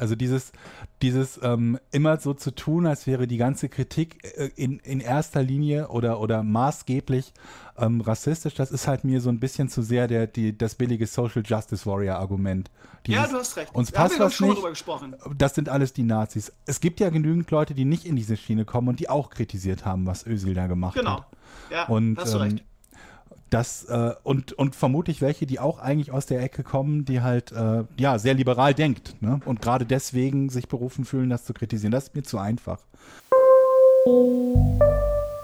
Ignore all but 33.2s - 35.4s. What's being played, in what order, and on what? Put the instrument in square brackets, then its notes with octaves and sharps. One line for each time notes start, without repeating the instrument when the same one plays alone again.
[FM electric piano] C5
B3
G1
D5